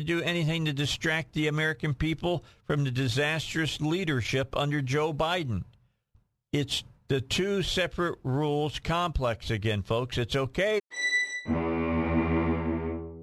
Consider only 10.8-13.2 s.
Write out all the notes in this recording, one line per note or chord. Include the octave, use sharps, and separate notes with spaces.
B6
E2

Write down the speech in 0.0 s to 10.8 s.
do anything to distract the American people from the disastrous leadership under Joe Biden. It's the two separate rules complex again, folks. It's okay